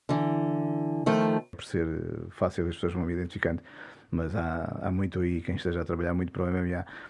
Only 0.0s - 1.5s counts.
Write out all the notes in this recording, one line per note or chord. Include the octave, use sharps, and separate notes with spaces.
D3 E3
D#3 F3 A3